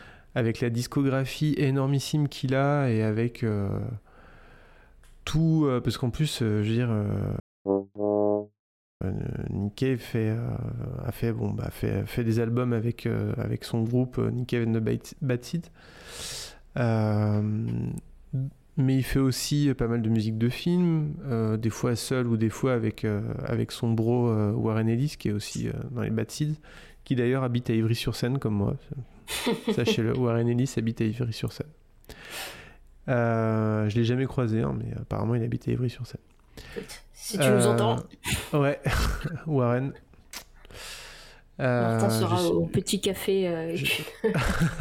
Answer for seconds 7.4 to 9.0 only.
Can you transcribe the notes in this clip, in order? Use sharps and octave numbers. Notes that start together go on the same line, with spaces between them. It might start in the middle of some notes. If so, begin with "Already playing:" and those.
G2
G#2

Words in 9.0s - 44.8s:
Nick Cave fait, a fait, bon, bah, fait, des albums avec, avec son groupe Nick Cave and the Bad-. Euh, mais il fait aussi pas mal de musique de film, euh, des fois seul ou des fois avec, euh, avec son bro euh, Warren Ellis, qui est aussi euh, dans les Bad Seeds, qui d'ailleurs habite à Ivry-sur-Seine comme moi. Sachez-le, Warren Ellis habite à Ivry-sur-Seine. Euh, je l'ai jamais croisé, hein, mais apparemment il habite à Ivry-sur-Seine. Si tu nous Euh, entends, Ouais, Warren. Euh, Martin sera je- au petit café euh,